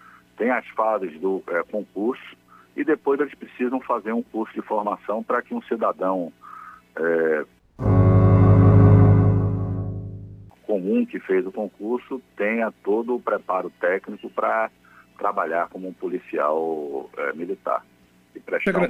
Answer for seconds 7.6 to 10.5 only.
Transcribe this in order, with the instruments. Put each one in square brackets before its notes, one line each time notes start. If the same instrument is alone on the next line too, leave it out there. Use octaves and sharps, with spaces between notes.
[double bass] G#1 F#2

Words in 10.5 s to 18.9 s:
comum que fez o concurso tenha todo o preparo técnico para trabalhar como um policial é, militar e prestar Secret...